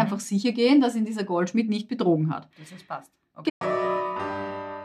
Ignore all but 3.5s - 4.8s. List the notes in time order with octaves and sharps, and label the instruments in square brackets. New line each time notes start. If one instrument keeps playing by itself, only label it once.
[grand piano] F#3 D#4 E5 [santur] D5 B5 D6
[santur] D#5
[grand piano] G2 G4